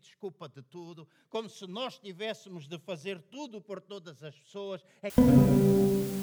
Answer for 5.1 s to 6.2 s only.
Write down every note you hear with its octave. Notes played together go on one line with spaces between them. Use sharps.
B3
C#3
G3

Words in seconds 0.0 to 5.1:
desculpa de tudo, como se nós tivéssemos de fazer tudo por todas as pessoas, é